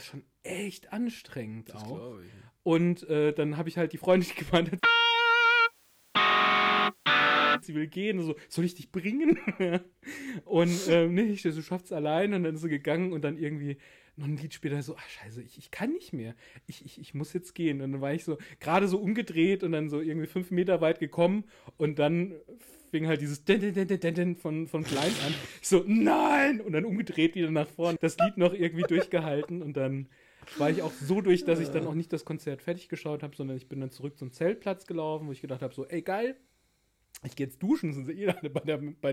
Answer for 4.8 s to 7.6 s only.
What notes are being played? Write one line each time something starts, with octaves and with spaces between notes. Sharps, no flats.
A#4
G#3 F#4
D3 B3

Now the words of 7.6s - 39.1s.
sie will gehen. So, soll ich dich bringen? Und ähm, nee, ich so, du schaffst allein und dann ist sie gegangen und dann irgendwie noch ein Lied später so, ach scheiße, ich, ich kann nicht mehr. Ich, ich, ich muss jetzt gehen. Und dann war ich so gerade so umgedreht und dann so irgendwie fünf Meter weit gekommen und dann fing halt dieses Den, Den, Den, Den, Den von, von Klein an. Ich so, nein! Und dann umgedreht wieder nach vorn. Das Lied noch irgendwie durchgehalten und dann war ich auch so durch, dass ich dann auch nicht das Konzert fertig geschaut habe, sondern ich bin dann zurück zum Zeltplatz gelaufen, wo ich gedacht habe, so, ey geil, ich gehe jetzt duschen, sind sie eh alle bei der, bei